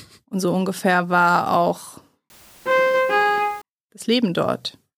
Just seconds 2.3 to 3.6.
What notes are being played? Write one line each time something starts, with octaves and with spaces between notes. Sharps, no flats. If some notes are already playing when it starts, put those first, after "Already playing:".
C5
G#4